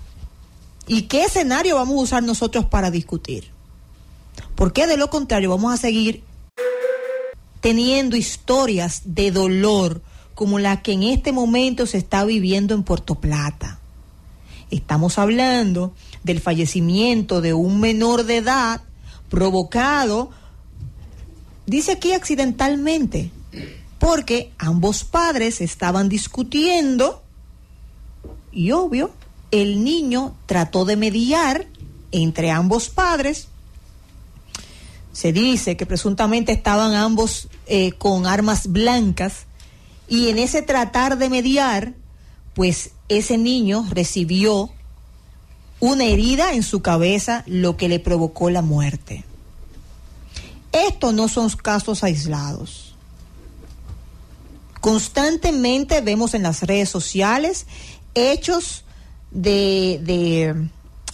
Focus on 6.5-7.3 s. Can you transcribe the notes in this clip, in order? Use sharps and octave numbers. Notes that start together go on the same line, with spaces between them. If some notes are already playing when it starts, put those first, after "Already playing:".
B4
C5
C5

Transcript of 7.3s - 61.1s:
teniendo historias de dolor como la que en este momento se está viviendo en Puerto Plata. Estamos hablando del fallecimiento de un menor de edad provocado, dice aquí accidentalmente, porque ambos padres estaban discutiendo y obvio, el niño trató de mediar entre ambos padres se dice que presuntamente estaban ambos eh, con armas blancas y en ese tratar de mediar, pues ese niño recibió una herida en su cabeza, lo que le provocó la muerte. Estos no son casos aislados. Constantemente vemos en las redes sociales hechos de, de,